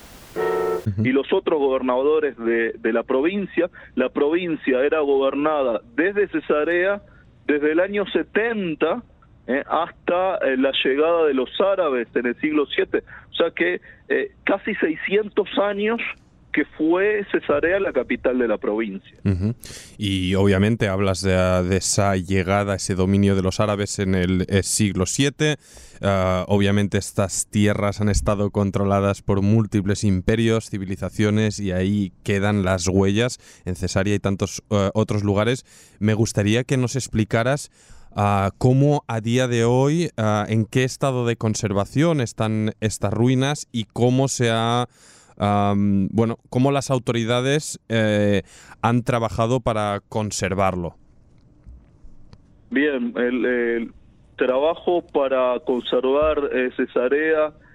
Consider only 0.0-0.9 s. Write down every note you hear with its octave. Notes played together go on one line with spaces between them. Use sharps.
F3 F#4 A4 A#4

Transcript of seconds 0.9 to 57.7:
y los otros gobernadores de, de, la provincia. La provincia era gobernada desde Cesarea, desde el año 70 eh, hasta eh, la llegada de los árabes en el siglo VII. O sea que casi 600 años que fue Cesarea la capital de la provincia. Y obviamente hablas de, esa llegada, ese dominio de los árabes en el, eh, siglo VII. Ah, obviamente estas tierras han estado controladas por múltiples imperios, civilizaciones y ahí quedan las huellas en Cesarea y tantos eh, otros lugares. Me gustaría que nos explicaras ah, cómo a día de hoy, ah, en qué estado de conservación están estas ruinas y cómo se ha bueno, cómo las autoridades eh, han trabajado para conservarlo. Bien, el, trabajo para conservar eh, Cesarea